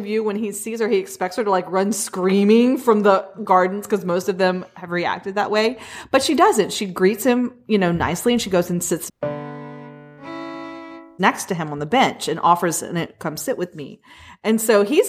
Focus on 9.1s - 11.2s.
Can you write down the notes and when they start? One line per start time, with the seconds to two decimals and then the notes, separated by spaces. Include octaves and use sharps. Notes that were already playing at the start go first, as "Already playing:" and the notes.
9.23 D3 B3 D5
10.19 C#4 E4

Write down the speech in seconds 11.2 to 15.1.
next to him on the bench and offers, and it come sit with me. And so he's